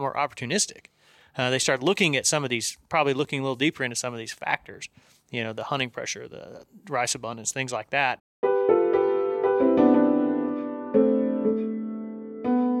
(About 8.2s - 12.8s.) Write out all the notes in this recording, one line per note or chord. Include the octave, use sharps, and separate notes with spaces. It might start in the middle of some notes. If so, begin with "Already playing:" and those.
G4 B4
F4 A4
G4 B4
G4 B4
C4 E4
B3 D4
B3 D4
A3 C4
A3
B3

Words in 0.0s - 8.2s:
more opportunistic. Uh, they started looking at some of these, probably looking a little deeper into some of these factors you know, the hunting pressure, the rice abundance, things like that.